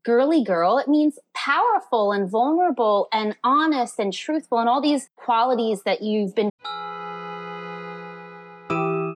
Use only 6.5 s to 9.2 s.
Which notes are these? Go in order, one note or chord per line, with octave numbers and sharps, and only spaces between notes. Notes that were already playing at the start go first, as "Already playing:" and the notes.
F3 G#4 B4 G#5 E6 F6
E3 E4 G4 D#6 E6 D#7 E7